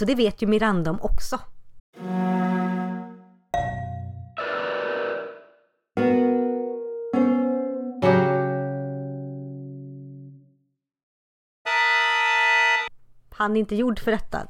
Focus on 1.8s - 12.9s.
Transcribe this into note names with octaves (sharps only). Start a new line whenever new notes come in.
F#3 A#3
F#2 B2 F5
A#4 B4 D5 E5
B3 F#4 A#4
B3 C#4 C5
C#3 F#3 F#4 G4
A#4 E5 A5 D#6 F#6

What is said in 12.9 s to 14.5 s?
Han är inte gjord för detta.